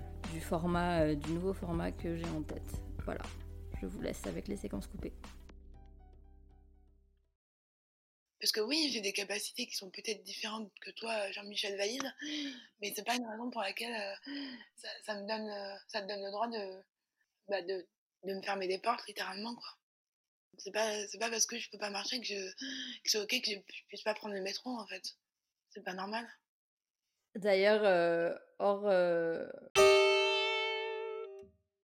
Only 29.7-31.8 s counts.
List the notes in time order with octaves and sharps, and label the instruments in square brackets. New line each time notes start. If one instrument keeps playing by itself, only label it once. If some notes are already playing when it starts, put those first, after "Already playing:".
[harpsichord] G4 D#5 [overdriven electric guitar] A4